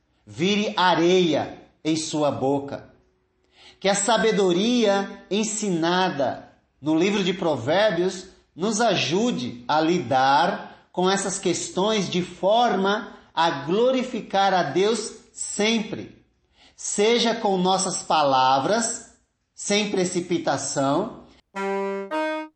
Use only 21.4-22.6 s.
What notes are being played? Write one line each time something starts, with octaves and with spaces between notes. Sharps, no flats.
G3
D#4